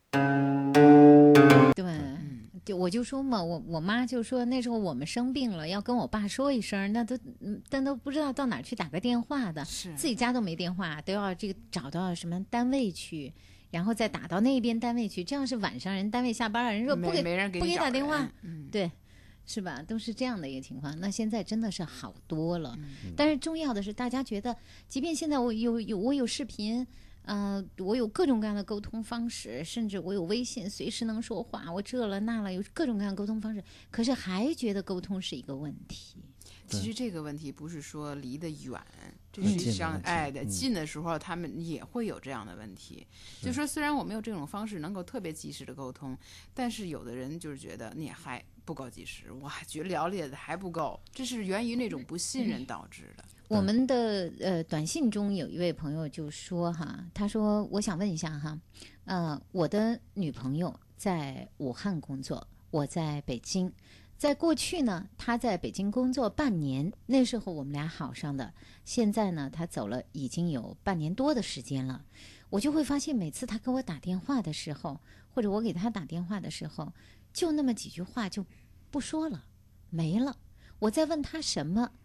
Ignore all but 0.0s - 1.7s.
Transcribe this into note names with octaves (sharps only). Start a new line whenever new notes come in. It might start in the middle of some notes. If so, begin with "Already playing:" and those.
C#3
D3
C#3
C3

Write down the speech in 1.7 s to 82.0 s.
对，嗯，就我就说嘛，我我妈就说那时候我们生病了，要跟我爸说一声，那都嗯但都不知道到哪去打个电话的，是自己家都没电话，都要这个找到什么单位去，然后再打到那边单位去，这样是晚上人单位下班了，人说不给没没人给不给打电话，嗯，对，是吧？都是这样的一个情况。那现在真的是好多了，嗯但是重要的是，大家觉得，即便现在我有有我有视频。呃，我有各种各样的沟通方式，甚至我有微信，随时能说话。我这了那了，有各种各样的沟通方式，可是还觉得沟通是一个问题。其实这个问题不是说离得远，这嗯实际上，近的近的时候，他们也会有这样的问题。就说虽然我没有这种方式能够特别及时的沟通，但是有的人就是觉得你还不够及时，我还觉得了解的还不够，这是源于那种不信任导致的。我们的呃短信中有一位朋友就说哈，他说我想问一下哈，呃，我的女朋友在武汉工作，我在北京。在过去呢，他在北京工作半年，那时候我们俩好上的。现在呢，他走了已经有半年多的时间了，我就会发现每次他给我打电话的时候，或者我给他打电话的时候，就那么几句话就不说了，没了。我在问他什么，